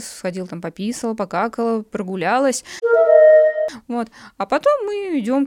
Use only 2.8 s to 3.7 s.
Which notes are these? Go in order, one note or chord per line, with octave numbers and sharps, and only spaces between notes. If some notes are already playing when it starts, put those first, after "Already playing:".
A#4
E5
D#5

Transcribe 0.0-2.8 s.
сходила там, пописала, покакала, прогулялась.